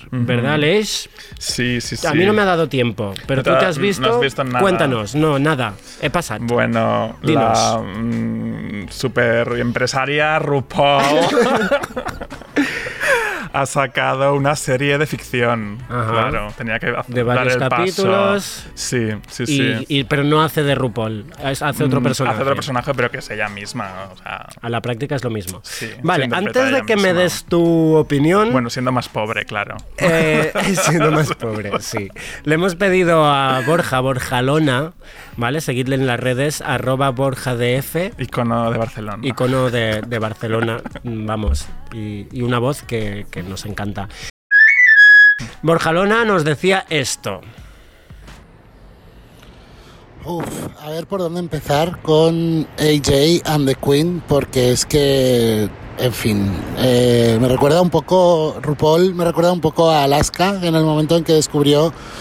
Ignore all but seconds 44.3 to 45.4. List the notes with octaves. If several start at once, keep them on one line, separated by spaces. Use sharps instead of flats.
G#6
A6
C#7
B6
A6
G#6